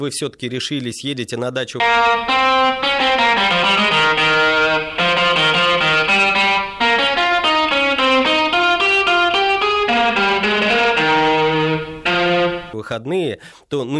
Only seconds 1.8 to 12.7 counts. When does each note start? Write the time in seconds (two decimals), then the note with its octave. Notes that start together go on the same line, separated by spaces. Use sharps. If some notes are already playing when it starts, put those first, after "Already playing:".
Already playing: A#3
2.29 C4
2.83 C#4
3.00 C4
3.19 A#3
3.37 G3
3.51 F3
3.64 G3
3.78 G#3
3.91 D#3
4.18 D#3
4.99 F3
5.17 F3
5.36 D#3
5.54 F3
5.81 D#3
6.09 G3
6.35 G3
6.81 A#3
6.99 C#4
7.17 F4
7.44 D#4
7.72 C#4
7.99 C4
8.26 D#4
8.53 F4
8.81 G4
9.07 F4
9.34 G4
9.62 G#4
9.89 A#3
10.16 G3
10.44 G#3
10.62 G#3
10.70 A#3
10.97 D#3
12.06 F3